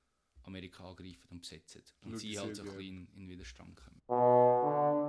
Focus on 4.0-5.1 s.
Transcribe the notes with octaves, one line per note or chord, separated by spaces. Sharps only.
B2
D3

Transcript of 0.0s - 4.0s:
Amerika angreifen und besetzen. Und Schau sie halt so ein bisschen in, Widerstand kommen.